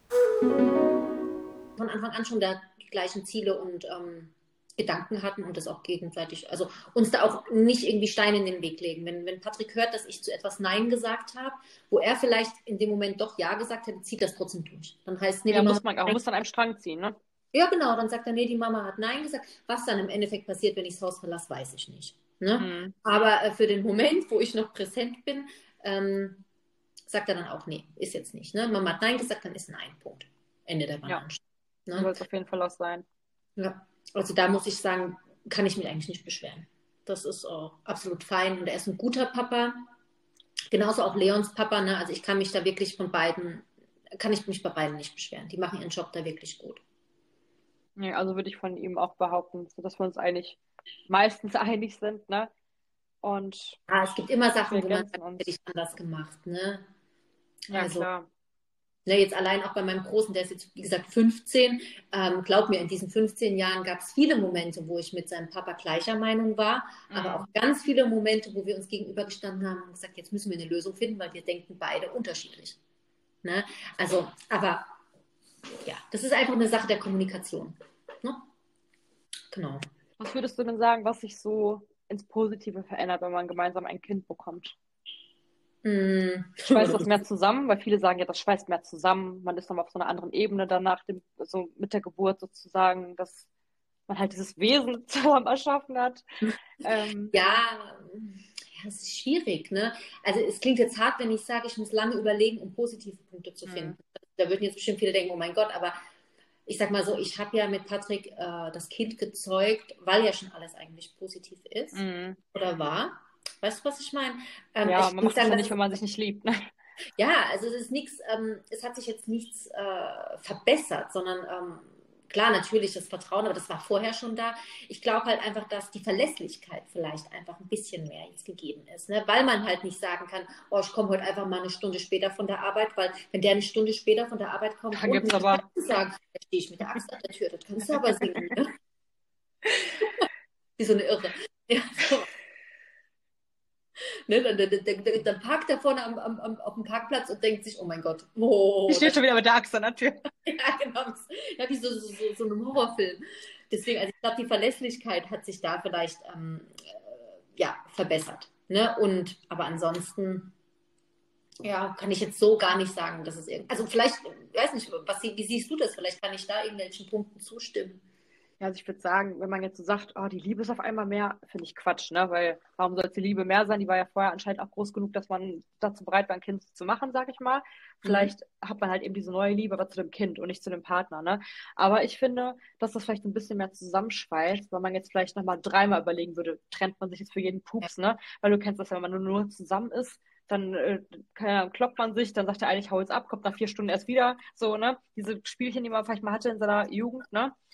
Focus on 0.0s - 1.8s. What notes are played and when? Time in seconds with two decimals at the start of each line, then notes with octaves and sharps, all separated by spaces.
0.12 B4
0.25 A4
0.37 B3 G#4
0.50 C#4 F#4
0.58 B3
0.67 C#4
0.75 D#4